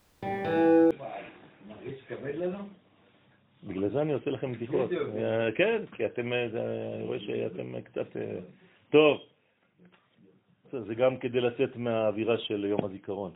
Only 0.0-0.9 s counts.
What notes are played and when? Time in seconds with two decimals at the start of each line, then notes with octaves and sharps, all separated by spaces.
0.22 G3
0.44 E3